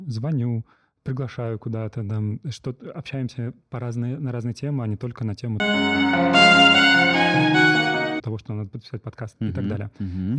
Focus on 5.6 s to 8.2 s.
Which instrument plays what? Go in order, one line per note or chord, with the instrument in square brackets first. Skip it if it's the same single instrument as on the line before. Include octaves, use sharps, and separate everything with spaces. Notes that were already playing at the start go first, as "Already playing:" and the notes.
Already playing: [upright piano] G#3 [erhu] F#5
[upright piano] F#2
F#2
F3
[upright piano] G#3 [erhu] F5
[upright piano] F#2
[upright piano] F#2 [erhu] F#5
[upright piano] F3
[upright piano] D#4 [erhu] G#5
[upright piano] D#3
[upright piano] F#4 [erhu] F#5
[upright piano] A#3
D#4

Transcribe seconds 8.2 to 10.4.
того, что надо подписать подкаст uh-huh, и так далее. Uh-huh.